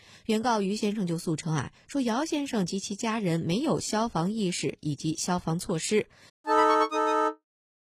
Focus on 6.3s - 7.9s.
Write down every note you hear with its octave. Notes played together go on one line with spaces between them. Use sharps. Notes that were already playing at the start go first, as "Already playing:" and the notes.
D#4 A4 A5
B5
C#6
C#6
D#4 A4 D#6
D#6